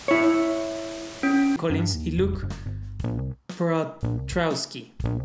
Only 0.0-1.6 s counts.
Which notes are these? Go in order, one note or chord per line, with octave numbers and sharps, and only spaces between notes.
E4 C#5
C#4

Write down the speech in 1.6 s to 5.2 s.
Collins y Luke Protrowski.